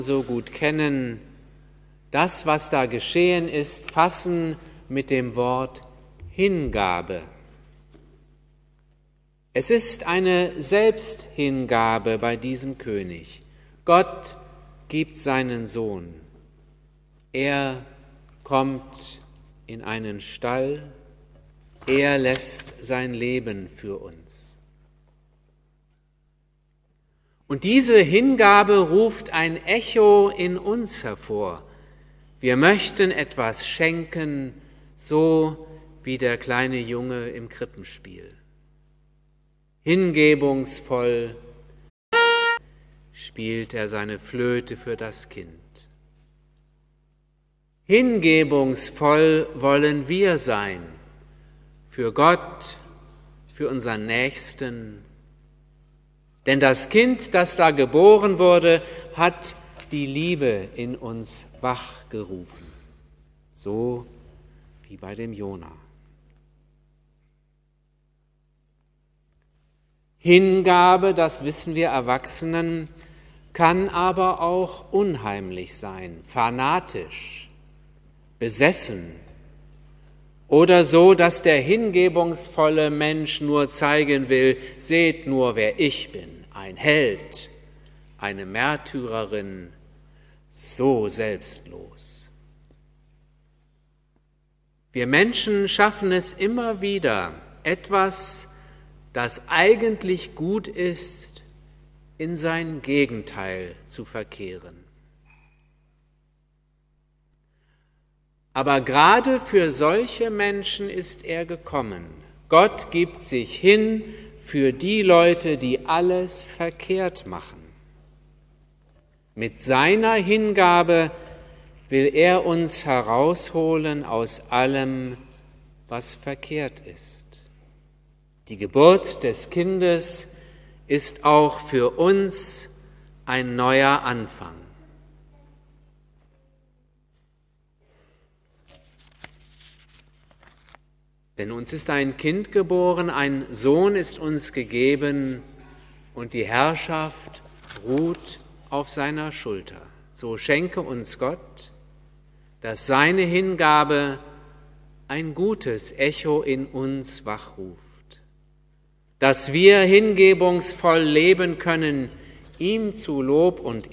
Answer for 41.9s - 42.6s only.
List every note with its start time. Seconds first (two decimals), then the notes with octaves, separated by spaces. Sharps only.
42.13 A#4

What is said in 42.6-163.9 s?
spielt er seine Flöte für das Kind. Hingebungsvoll wollen wir sein für Gott, für unseren Nächsten. Denn das Kind, das da geboren wurde, hat die Liebe in uns wachgerufen. So wie bei dem Jona. Hingabe, das wissen wir Erwachsenen, kann aber auch unheimlich sein, fanatisch besessen oder so, dass der hingebungsvolle Mensch nur zeigen will, seht nur, wer ich bin, ein Held, eine Märtyrerin, so selbstlos. Wir Menschen schaffen es immer wieder, etwas das eigentlich gut ist, in sein Gegenteil zu verkehren. Aber gerade für solche Menschen ist er gekommen. Gott gibt sich hin für die Leute, die alles verkehrt machen. Mit seiner Hingabe will er uns herausholen aus allem, was verkehrt ist. Die Geburt des Kindes ist auch für uns ein neuer Anfang. Denn uns ist ein Kind geboren, ein Sohn ist uns gegeben und die Herrschaft ruht auf seiner Schulter. So schenke uns Gott, dass seine Hingabe ein gutes Echo in uns wachruft dass wir hingebungsvoll leben können, ihm zu Lob und